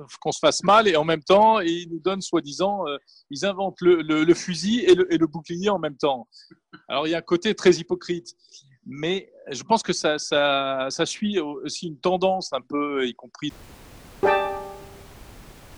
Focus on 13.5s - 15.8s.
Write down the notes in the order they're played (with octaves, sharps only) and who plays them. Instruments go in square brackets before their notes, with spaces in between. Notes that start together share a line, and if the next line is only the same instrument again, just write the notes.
[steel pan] G4 G#4 D5 G5 A5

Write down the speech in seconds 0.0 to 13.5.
fasse mal et en même temps ils nous donnent soi-disant ils inventent le, fusil et le, bouclier en même temps. Alors il y a un côté très hypocrite mais je pense que ça, ça, ça, suit aussi une tendance un peu, y compris